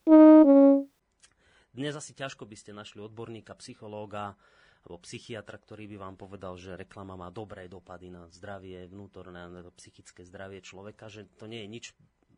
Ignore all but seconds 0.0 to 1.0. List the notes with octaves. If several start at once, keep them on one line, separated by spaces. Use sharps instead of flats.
D#4
C#4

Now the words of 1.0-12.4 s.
dnes asi ťažko by ste našli odborníka, psychológa alebo psychiatra, ktorý by vám povedal, že reklama má dobré dopady na zdravie vnútorné, na psychické zdravie človeka, že to nie je nič